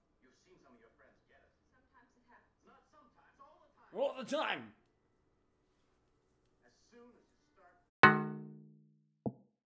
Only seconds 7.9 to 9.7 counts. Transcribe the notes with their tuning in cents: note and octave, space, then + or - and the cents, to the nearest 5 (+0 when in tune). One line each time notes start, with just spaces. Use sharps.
D#3 -40 G#3 +35 F#4 +0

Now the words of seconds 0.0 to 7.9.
you've seen some of your friends get it. Sometimes it happens. Not sometimes, all the time. All the time. As soon as you start